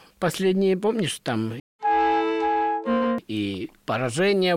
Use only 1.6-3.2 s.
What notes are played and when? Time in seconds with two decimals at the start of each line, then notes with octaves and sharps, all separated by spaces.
1.84 E4 A4 G#5
2.42 G#5
2.86 A#3 C5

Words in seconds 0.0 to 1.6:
Последние, помнишь, там